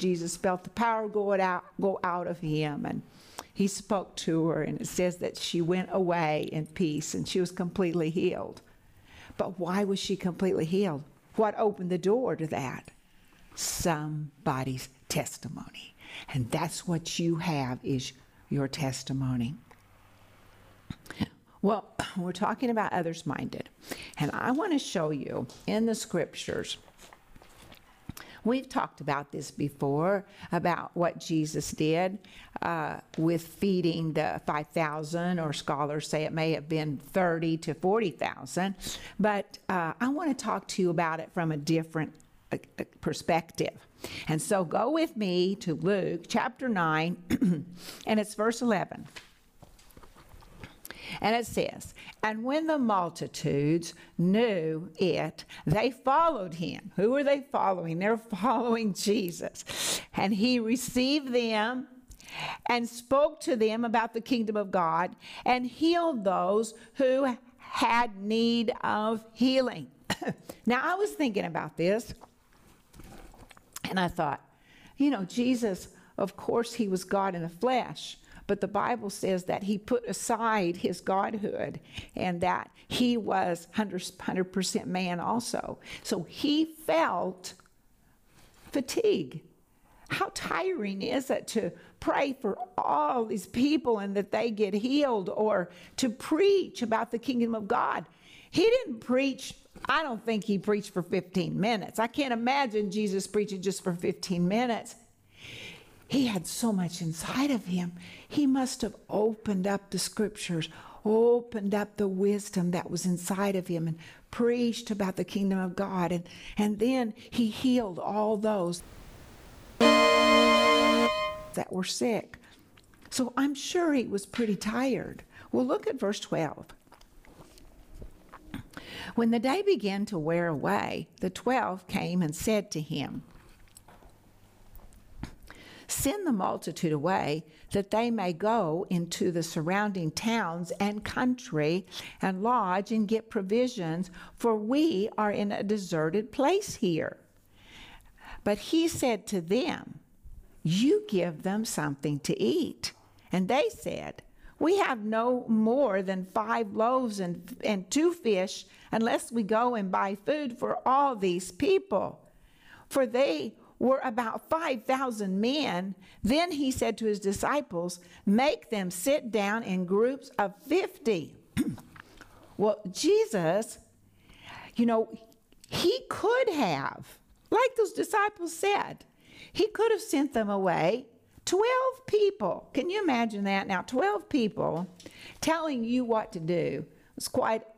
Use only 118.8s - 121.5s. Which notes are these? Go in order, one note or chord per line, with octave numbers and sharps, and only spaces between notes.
A#3 D4 D#5 C6